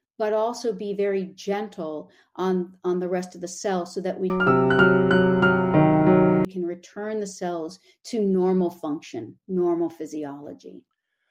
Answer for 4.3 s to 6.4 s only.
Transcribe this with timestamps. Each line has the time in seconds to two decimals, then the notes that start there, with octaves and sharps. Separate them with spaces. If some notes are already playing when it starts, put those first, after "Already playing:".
Already playing: F#3 D6
4.40 F6
4.46 C3 E6
4.70 F#6
4.78 F#3 F6
5.10 F#3 F#6
5.42 F#3 F6
5.74 D#3
6.06 F#3